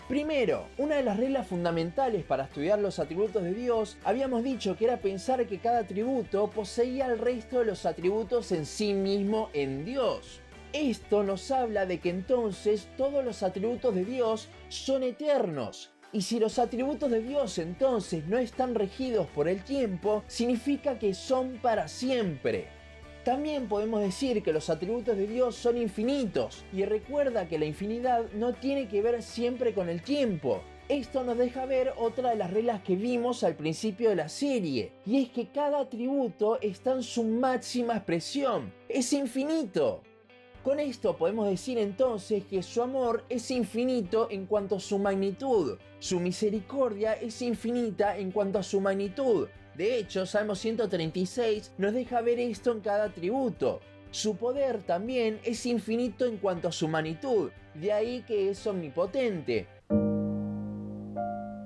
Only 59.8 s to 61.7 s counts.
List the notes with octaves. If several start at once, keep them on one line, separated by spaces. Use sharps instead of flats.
G#1 G#2 D#3 A#4 D5
D5 F5